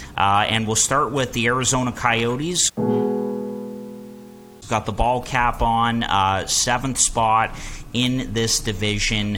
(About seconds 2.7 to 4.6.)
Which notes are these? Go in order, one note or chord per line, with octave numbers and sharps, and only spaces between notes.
B2 G#3 B3 G#4